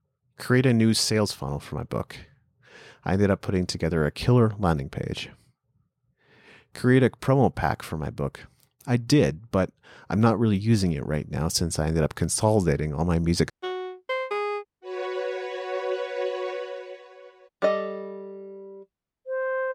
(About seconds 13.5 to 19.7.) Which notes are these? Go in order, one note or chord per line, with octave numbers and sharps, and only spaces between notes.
F#4
C5
G#4
F#4 B4 C#5
G3 A4 D#5
C5